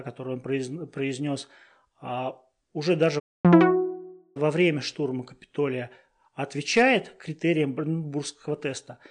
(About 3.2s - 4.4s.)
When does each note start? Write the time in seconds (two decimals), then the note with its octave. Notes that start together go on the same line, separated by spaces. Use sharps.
3.45 F3
3.53 E4
3.61 F#4